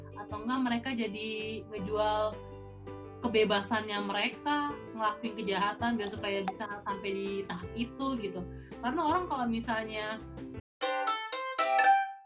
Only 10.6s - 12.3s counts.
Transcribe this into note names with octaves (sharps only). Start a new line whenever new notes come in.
D4 G4 C5
A4
C5
C4 G4 E5
A5
G5